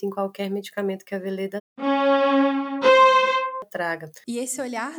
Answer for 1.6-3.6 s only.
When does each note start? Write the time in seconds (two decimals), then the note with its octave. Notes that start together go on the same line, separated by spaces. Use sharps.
1.81 C#4
2.84 C5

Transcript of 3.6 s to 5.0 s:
traga. E esse olhar